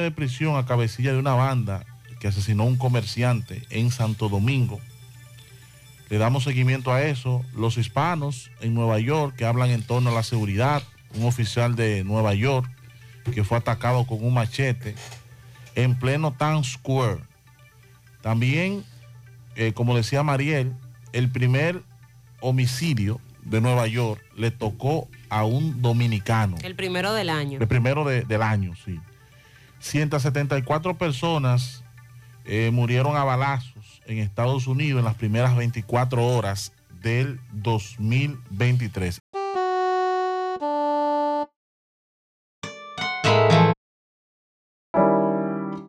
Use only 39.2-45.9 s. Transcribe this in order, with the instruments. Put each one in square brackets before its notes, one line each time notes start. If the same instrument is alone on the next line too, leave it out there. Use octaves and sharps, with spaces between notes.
[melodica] G4
F#4
D4
[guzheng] D5
F#5 C6
A2 G#3 A#3 E5 B5
E3 F3 A3
[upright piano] D#3 G3 C#4 E4